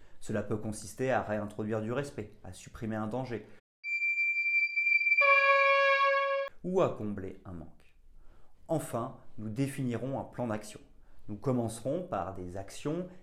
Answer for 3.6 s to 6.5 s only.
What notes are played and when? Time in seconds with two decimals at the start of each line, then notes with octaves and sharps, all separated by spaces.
3.84 D7
5.23 C#5